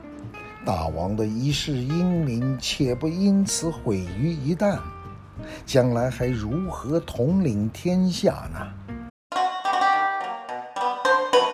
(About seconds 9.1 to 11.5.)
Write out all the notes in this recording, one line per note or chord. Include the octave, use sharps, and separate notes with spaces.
F4
B2 F#4
G#3 B3 G4
F#4
G4
D#3
F#3 A#3
B2
G3 B3
D3 C5
F#3 A3 B4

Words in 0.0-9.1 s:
大王的一世英名，且不因此毁于一旦，将来还如何统领天下呢？